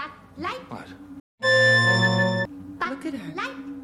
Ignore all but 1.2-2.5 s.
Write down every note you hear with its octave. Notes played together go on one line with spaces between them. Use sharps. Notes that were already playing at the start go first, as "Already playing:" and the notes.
A#2 C5 A6
F#3